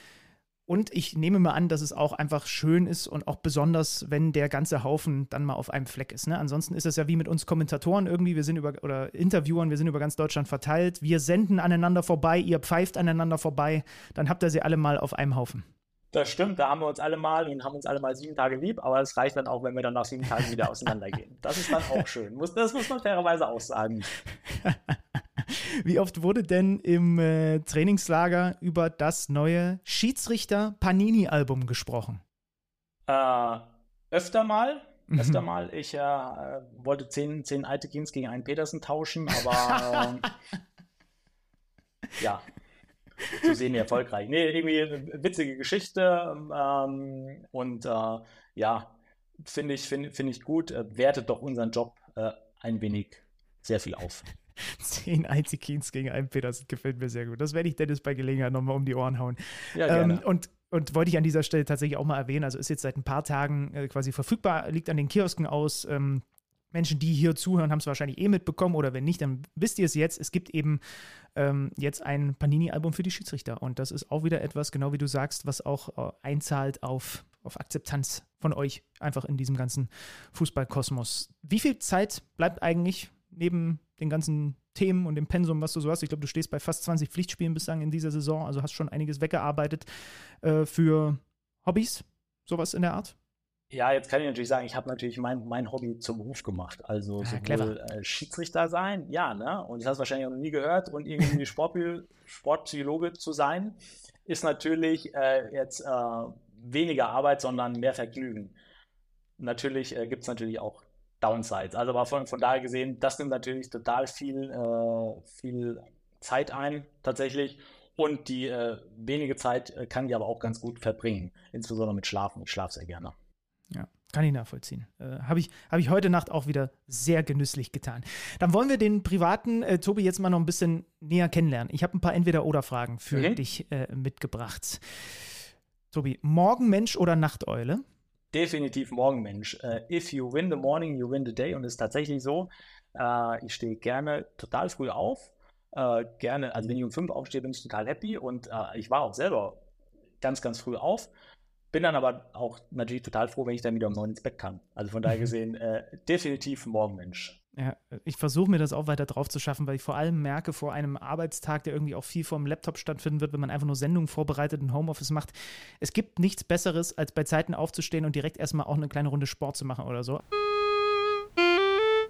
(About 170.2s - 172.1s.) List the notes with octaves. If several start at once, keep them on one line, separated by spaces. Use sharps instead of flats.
G#4
F4
G4
A4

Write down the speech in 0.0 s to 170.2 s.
Und ich nehme mal an, dass es auch einfach schön ist und auch besonders, wenn der ganze Haufen dann mal auf einem Fleck ist. Ne? Ansonsten ist es ja wie mit uns Kommentatoren irgendwie, wir sind über, oder Interviewern, wir sind über ganz Deutschland verteilt. Wir senden aneinander vorbei, ihr pfeift aneinander vorbei, dann habt ihr sie alle mal auf einem Haufen. Das stimmt, da haben wir uns alle mal und haben uns alle mal sieben Tage lieb, aber es reicht dann auch, wenn wir dann nach sieben Tagen wieder auseinandergehen. Das ist dann auch schön. Das muss man fairerweise auch sagen. Wie oft wurde denn im äh, Trainingslager über das neue Schiedsrichter Panini-Album gesprochen? Äh, öfter mal. Mhm. Öfter mal. Ich äh, wollte zehn, zehn alte Kings gegen einen Petersen tauschen, aber äh, ja, zu sehen erfolgreich. Nee, irgendwie eine witzige Geschichte ähm, und äh, ja, finde ich, finde find ich gut. Äh, wertet doch unseren Job äh, ein wenig sehr viel auf. Zehn Einzelkins gegen einen Petersen gefällt mir sehr gut. Das werde ich Dennis bei Gelegenheit nochmal um die Ohren hauen. Ja, gerne. Ähm, und und wollte ich an dieser Stelle tatsächlich auch mal erwähnen, also ist jetzt seit ein paar Tagen äh, quasi verfügbar, liegt an den Kiosken aus. Ähm, Menschen, die hier zuhören, haben es wahrscheinlich eh mitbekommen oder wenn nicht, dann wisst ihr es jetzt. Es gibt eben ähm, jetzt ein Panini-Album für die Schiedsrichter und das ist auch wieder etwas, genau wie du sagst, was auch äh, einzahlt auf, auf Akzeptanz von euch einfach in diesem ganzen Fußballkosmos. Wie viel Zeit bleibt eigentlich neben den ganzen Themen und dem Pensum, was du so hast? Ich glaube, du stehst bei fast 20 Pflichtspielen bislang in dieser Saison, also hast schon einiges weggearbeitet äh, für Hobbys, sowas in der Art? Ja, jetzt kann ich natürlich sagen, ich habe natürlich mein, mein Hobby zum Beruf gemacht. Also Ah, sowohl clever. äh, Schiedsrichter sein, ja, ne? Und das hast du wahrscheinlich auch noch nie gehört. Und irgendwie Sportpsy- Sportpsychologe zu sein, ist natürlich äh, jetzt äh, weniger Arbeit, sondern mehr Vergnügen. Natürlich äh, gibt's natürlich auch Downsides. Also aber von, von daher gesehen, das nimmt natürlich total viel, äh, viel Zeit ein, tatsächlich. Und die äh, wenige Zeit äh, kann ich aber auch ganz gut verbringen, insbesondere mit Schlafen. Ich schlafe sehr gerne. Ja, kann ich nachvollziehen. Äh, Habe ich, hab ich heute Nacht auch wieder sehr genüsslich getan. Dann wollen wir den privaten äh, Tobi jetzt mal noch ein bisschen näher kennenlernen. Ich habe ein paar Entweder-Oder-Fragen für Mhm. dich äh, mitgebracht. Tobi, Morgenmensch oder Nachteule? Definitiv Morgenmensch. Äh, if you win the morning, you win the day. Und es ist tatsächlich so, äh, ich stehe gerne total früh auf. Äh, gerne, also wenn ich um fünf aufstehe, bin ich total happy. Und ich war auch selber ganz, ganz früh auf. Bin dann aber auch natürlich total froh, wenn ich dann wieder um neun ins Bett kann. Also von daher gesehen, äh, definitiv Morgenmensch. Ja, ich versuche mir das auch weiter drauf zu schaffen, weil ich vor allem merke, vor einem Arbeitstag, der irgendwie auch viel vom Laptop stattfinden wird, wenn man einfach nur Sendungen vorbereitet und Homeoffice macht. Es gibt nichts Besseres, als bei Zeiten aufzustehen und direkt erstmal auch eine kleine Runde Sport zu machen oder so.